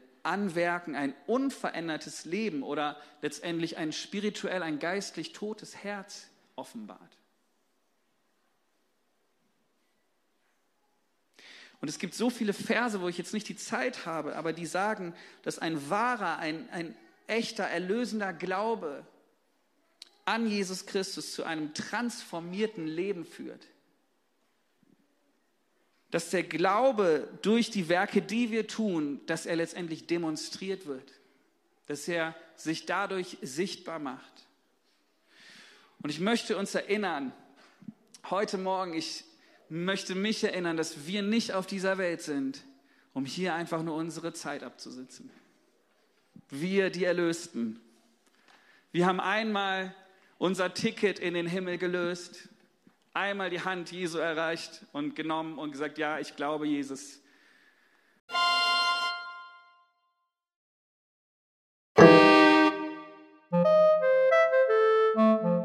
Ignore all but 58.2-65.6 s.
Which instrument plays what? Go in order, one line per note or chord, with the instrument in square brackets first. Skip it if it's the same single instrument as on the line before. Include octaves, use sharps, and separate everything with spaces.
[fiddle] F5 C6
[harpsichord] G#2 E3 [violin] D#4 G4
[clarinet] F3
D#5
C5
E5
C5
A4
A3
F3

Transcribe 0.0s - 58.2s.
an Werken ein unverändertes Leben oder letztendlich ein spirituell, ein geistlich totes Herz offenbart. Und es gibt so viele Verse, wo ich jetzt nicht die Zeit habe, aber die sagen, dass ein wahrer, ein, ein echter, erlösender Glaube an Jesus Christus zu einem transformierten Leben führt. Dass der Glaube durch die Werke, die wir tun, dass er letztendlich demonstriert wird. Dass er sich dadurch sichtbar macht. Und ich möchte uns erinnern, heute Morgen, ich möchte mich erinnern, dass wir nicht auf dieser Welt sind, um hier einfach nur unsere Zeit abzusitzen. Wir, die Erlösten. Wir haben einmal unser Ticket in den Himmel gelöst, einmal die Hand Jesu erreicht und genommen und gesagt, ja, ich glaube Jesus.